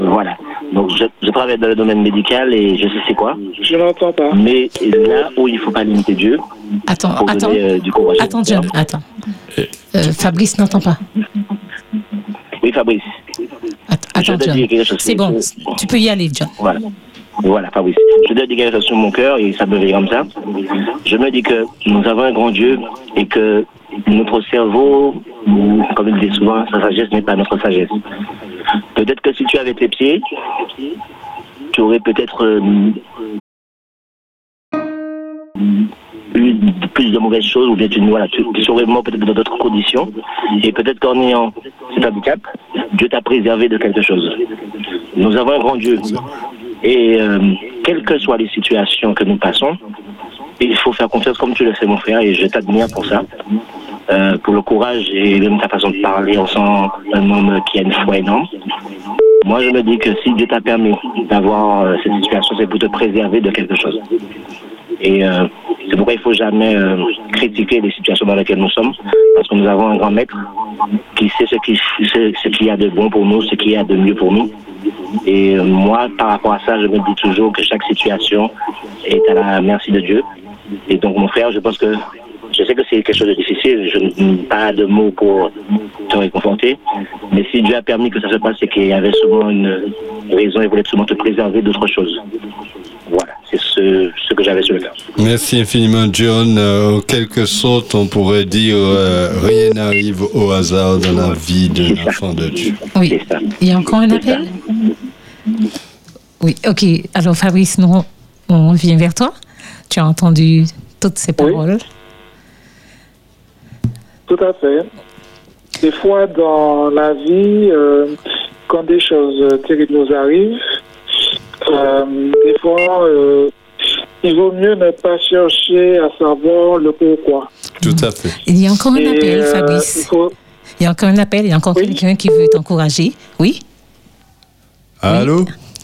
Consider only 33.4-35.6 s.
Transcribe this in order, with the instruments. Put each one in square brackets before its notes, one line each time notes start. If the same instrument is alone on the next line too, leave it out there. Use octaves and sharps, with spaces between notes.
[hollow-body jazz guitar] D#4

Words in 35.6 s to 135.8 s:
eu plus de mauvaises choses ou bien tu, voilà, tu, tu serais mort peut-être dans d'autres conditions. Et peut-être qu'en ayant cet handicap, Dieu t'a préservé de quelque chose. Nous avons un grand Dieu. Et euh, quelles que soient les situations que nous passons, il faut faire confiance comme tu le fais, mon frère, et je t'admire pour ça. Euh, pour le courage et même ta façon de parler, on sent un homme qui a une foi énorme. Moi, je me dis que si Dieu t'a permis d'avoir euh, cette situation, c'est pour te préserver de quelque chose. Et euh, c'est pourquoi il ne faut jamais euh, critiquer les situations dans lesquelles nous sommes, parce que nous avons un grand maître qui sait ce qui- ce- qu'il y a de bon pour nous, ce qu'il y a de mieux pour nous. Et moi, par rapport à ça, je me dis toujours que chaque situation est à la merci de Dieu. Et donc, mon frère, je pense que je sais que c'est quelque chose de difficile. Je n'ai pas de mots pour te réconforter. Mais si Dieu a permis que ça se passe, c'est qu'il y avait souvent une raison. Il voulait sûrement te préserver d'autre chose. Voilà, c'est ce, ce que j'avais sur le cœur. Merci infiniment, John. Euh, en quelque sorte, on pourrait dire euh, rien n'arrive au hasard dans la vie d'un enfant de Dieu. Oui. Il y a encore un appel Oui, ok. Alors, Fabrice, nous, on vient vers toi. Tu as entendu toutes ces paroles. Tout à fait. Des fois, dans la vie, euh, quand des choses euh, terribles nous arrivent, euh, des fois, euh, il vaut mieux ne pas chercher à savoir le pourquoi. Tout à fait. Il y a encore un Et, appel, euh, Fabrice. il faut- Il y a encore un appel. Il y a encore quelqu'un qui veut t'encourager. Oui? Allô